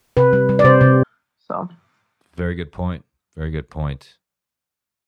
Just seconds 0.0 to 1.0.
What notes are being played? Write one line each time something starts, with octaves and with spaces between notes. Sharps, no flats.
C3 B4
G3
G3
D5
C3 C5
C3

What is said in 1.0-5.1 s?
So, very good point. Very good point.